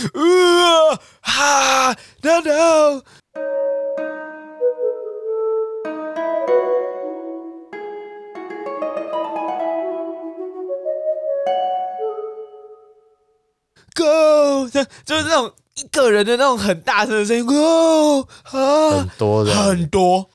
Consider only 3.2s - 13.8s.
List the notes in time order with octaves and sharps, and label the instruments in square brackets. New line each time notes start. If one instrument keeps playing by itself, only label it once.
[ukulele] D#4 [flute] C#5
[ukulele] D#4
[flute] B4
A4
G#4
A4
[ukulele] D#4
E4
[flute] D#5
C#5
[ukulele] F#4 [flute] B4
[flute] C#5
D#4
E4
[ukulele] G#4
[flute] E4 [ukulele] F#4
[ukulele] G#4
[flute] E4
[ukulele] C#5
[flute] D#4
[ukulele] D#5
[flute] E4 [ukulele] D#5
[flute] E4 [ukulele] B5
[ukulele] A5
[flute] E4 [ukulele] G#5
[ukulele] F#5
[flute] E4 [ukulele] E5
[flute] F#4
E4
E4
F#4
F#4
C#5
D#5
D#5
C#5
[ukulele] F#5
[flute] A4
G#4